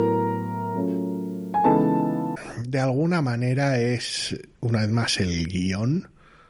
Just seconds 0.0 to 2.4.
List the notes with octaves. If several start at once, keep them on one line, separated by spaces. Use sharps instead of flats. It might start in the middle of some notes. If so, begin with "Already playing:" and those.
Already playing: A2 F#3 B3 E4 A#4 A#5
F#3 A3 C#4 F4
G#5
C#3 E3 G#3 B3 D#4 A4 A5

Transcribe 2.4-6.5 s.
de alguna manera es una vez más el guion